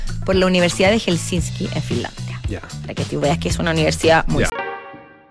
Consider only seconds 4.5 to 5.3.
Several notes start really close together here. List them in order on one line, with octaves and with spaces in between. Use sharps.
A#4 C#5 G4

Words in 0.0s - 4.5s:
por la Universidad de Helsinki en Finlandia. Ya. Para que tú veas que es una universidad muy ya.